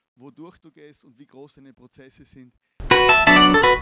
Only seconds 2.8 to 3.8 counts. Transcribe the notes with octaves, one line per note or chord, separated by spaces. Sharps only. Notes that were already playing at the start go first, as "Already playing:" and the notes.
F#4 B4
E5 A5
F#3 B3 D4 E5 A5
D5 F#5
A4
F#4 B4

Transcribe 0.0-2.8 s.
wodurch du gehst und wie groß deine Prozesse sind